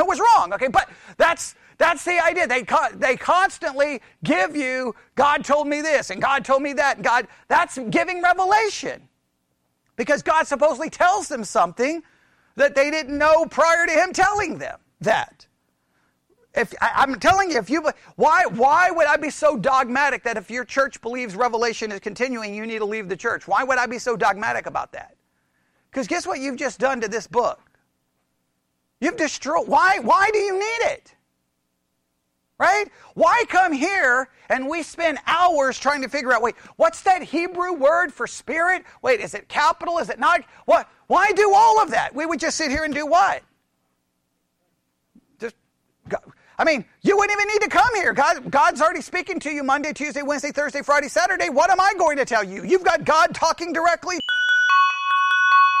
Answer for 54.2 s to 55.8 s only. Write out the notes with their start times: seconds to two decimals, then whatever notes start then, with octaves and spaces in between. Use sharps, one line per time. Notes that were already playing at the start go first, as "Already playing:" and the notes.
Already playing: F#7
54.29 F#6
54.49 F#6
54.69 C#6
54.90 C#6
55.11 F#6
55.31 F#6
55.52 C#6